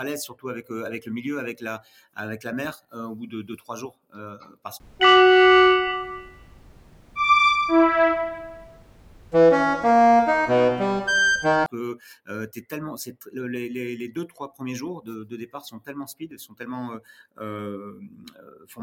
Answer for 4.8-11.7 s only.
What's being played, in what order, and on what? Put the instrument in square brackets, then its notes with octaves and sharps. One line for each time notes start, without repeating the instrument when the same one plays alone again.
[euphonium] F#4 [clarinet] F#5 [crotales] D6 B6 F#7
[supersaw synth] D6
E4
[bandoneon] E3
C#4
A#3
D#4
B2
G3
G6
D#3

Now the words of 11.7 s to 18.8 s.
que t'es tellement, c'est les, les, les, deux trois premiers jours de, de, départ sont tellement speed, sont tellement font